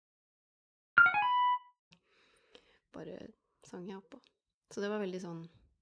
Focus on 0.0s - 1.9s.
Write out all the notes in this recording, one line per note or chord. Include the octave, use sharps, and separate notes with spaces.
F6
F#5
G#5
B5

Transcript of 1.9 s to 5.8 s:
bare sang jeg oppå. Så det var veldig sånn